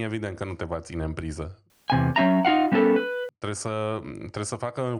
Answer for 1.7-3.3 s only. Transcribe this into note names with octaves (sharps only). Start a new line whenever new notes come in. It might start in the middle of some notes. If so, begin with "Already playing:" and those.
E2 C3 G#5
F#3 C#4 D#4 E5 A#5
D#4 F4 F5 F#5
G3 B3 C#4 D#4 A4 A#4
B4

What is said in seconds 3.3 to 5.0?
Trebuie să, trebuie să facă